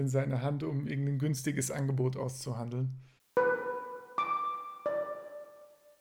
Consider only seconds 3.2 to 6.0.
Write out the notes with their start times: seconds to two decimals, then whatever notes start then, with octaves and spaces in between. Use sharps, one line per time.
3.37 B4
4.18 D6
4.86 D5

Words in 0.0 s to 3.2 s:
in seiner Hand, um irgendein günstiges Angebot auszuhandeln.